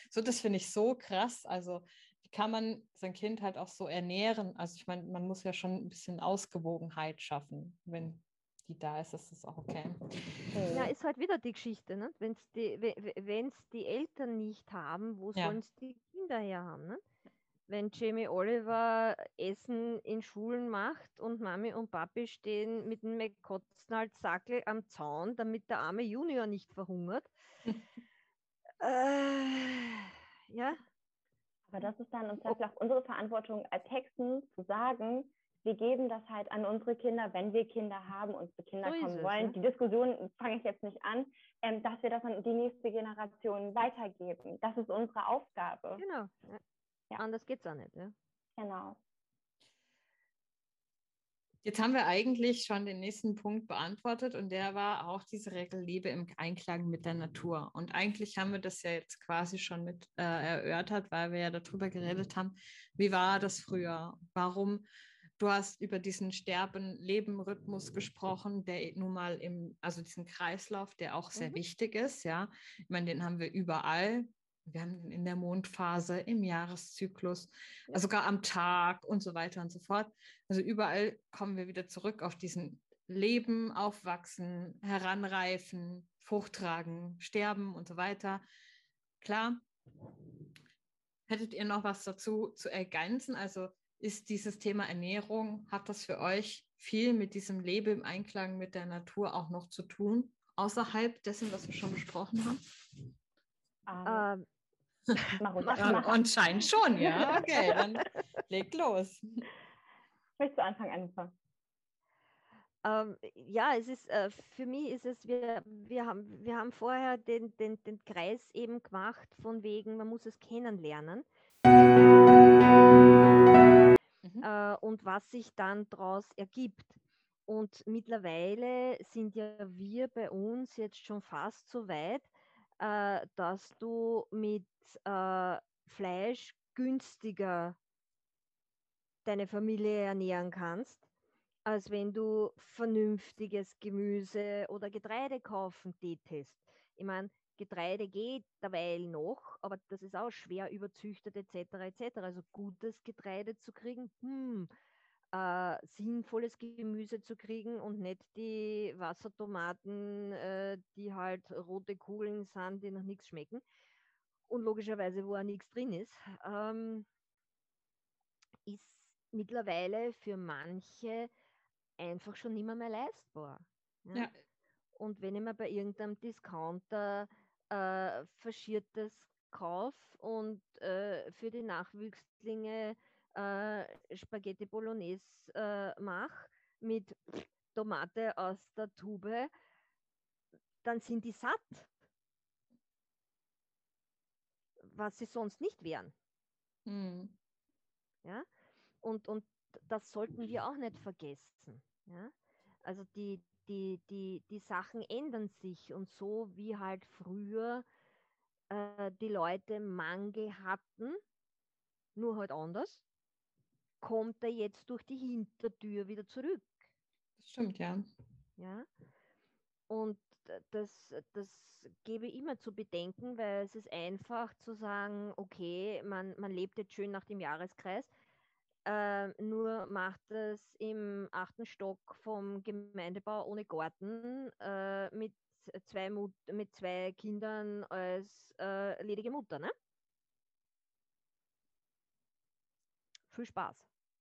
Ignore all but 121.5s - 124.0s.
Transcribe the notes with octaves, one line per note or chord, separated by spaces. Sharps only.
B2 F#5
F#3 B3
B2 F#5
F#3 B3
B2
F#3 B3
F#5
B2 E5